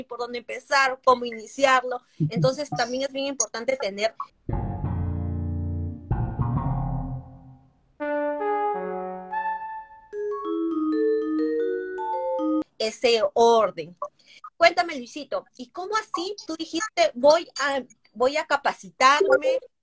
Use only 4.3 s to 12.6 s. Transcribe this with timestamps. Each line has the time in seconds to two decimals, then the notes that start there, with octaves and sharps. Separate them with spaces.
4.49 F#1 A2
4.83 F2 A#2 D3
6.11 A#1 A2
6.39 A#2 C#3
6.55 E1 C3 C4
8.01 D4
8.40 G#4
8.74 F#3
9.32 A5
10.13 G#4
10.31 C#6
10.45 E4
10.71 D#4
10.92 A4
11.22 D#4
11.39 A#4
11.60 F#4
11.98 A5
12.13 C5
12.39 D#4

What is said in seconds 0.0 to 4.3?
por dónde empezar, cómo iniciarlo. Entonces también es bien importante tener